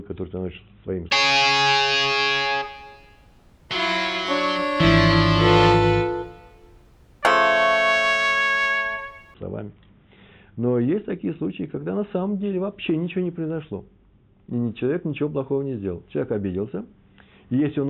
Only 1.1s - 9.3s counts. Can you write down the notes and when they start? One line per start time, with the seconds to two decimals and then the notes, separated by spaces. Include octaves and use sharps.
1.12 G#4 C#5
3.71 F#3 E4 F4
4.27 D4 C#5
4.80 G#1 E3 F3 E4
5.37 F4 A4 B4
7.25 C#3 F3 A3 C#5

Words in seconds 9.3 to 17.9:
словами. Но есть такие случаи, когда на самом деле вообще ничего не произошло. И человек ничего плохого не сделал. Человек обиделся. И если он